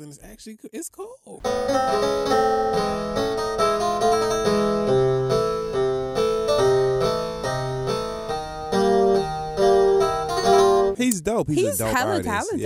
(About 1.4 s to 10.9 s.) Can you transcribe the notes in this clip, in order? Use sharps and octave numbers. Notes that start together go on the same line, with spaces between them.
A2 B3
C#4
C4
E3 G#3
C#4
C#4
A2 C4
E3 G#3
A2 C#4
D#4
E3 G#3 E4
F4
A2 F4
E4
D#4
E4
E3 G#3
C3
E3 A3
C3
E3 A3
D4
C3 D#4
E3 A3
C3 D#4
E3 A3
D#3
G3 A#3
D#3
G3 A#3
D#3 E4
F4
F#4
G3 A#3 F4
E4
F4